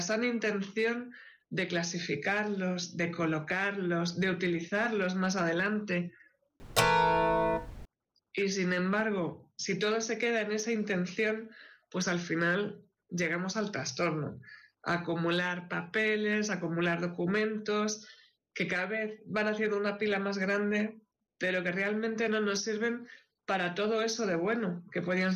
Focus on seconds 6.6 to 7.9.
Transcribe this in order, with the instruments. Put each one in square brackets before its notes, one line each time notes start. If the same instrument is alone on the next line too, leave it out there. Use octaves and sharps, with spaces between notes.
[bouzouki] E3 A3 A#4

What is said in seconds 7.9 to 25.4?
Y sin embargo, si todo se queda en esa intención, pues al final llegamos al trastorno. acumular papeles, acumular documentos, que cada vez van haciendo una pila más grande, pero que realmente no nos sirven para todo eso de bueno que podían